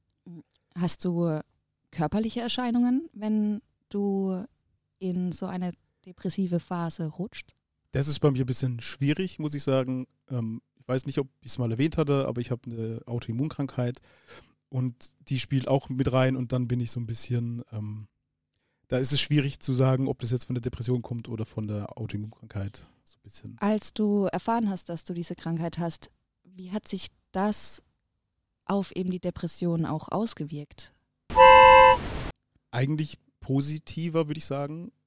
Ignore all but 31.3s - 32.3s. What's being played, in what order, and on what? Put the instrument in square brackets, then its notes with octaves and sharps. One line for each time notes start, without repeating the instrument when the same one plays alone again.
[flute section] C5 A5 B5